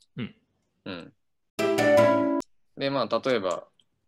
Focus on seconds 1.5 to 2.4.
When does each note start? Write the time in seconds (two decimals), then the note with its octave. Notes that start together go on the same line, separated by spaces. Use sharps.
1.59 E4 G4
1.78 D4 F#4
1.97 C#4 E4